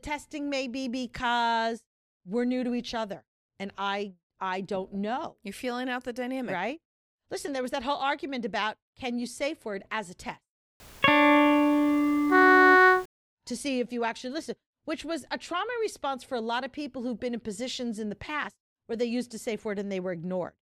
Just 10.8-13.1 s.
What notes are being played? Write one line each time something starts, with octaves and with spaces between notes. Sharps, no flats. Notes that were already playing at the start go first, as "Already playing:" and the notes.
D4 C#5
F#4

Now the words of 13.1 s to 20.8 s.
to see if you actually listen, which was a trauma response for a lot of people who've been in positions in the past where they used a safe word and they were ignored.